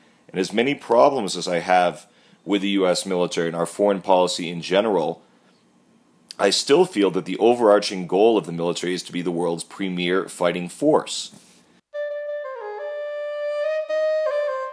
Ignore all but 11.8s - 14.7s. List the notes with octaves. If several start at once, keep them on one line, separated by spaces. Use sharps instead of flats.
D5
D5
D5
C5
A#4
G#4
D5
D#5
D#5
C5
D5
C5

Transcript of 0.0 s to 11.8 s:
And as many problems as I have with the U.S. military and our foreign policy in general, I still feel that the overarching goal of the military is to be the world's premier fighting force.